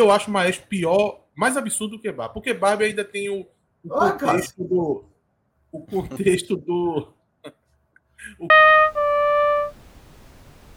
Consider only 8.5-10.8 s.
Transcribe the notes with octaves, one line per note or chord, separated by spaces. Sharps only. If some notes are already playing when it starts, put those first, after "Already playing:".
Already playing: D#5
D5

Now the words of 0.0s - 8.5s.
eu acho Maestro pior, mais absurdo que Barbie, porque Barbie ainda tem o, o ah, contexto do. O contexto do. o